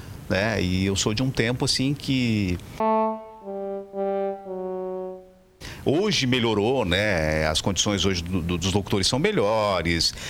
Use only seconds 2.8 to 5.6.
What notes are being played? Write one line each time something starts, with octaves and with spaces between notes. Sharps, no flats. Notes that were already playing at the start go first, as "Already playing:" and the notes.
Already playing: A3
G3
G3
F#3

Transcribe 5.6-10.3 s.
hoje melhorou, né? As condições hoje do, do, dos locutores são melhores.